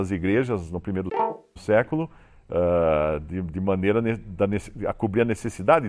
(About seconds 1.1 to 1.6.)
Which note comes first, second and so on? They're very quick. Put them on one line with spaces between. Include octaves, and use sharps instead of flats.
A4 G4 A#4 A3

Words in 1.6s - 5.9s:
século uh, de, de, maneira da, a cobrir a necessidade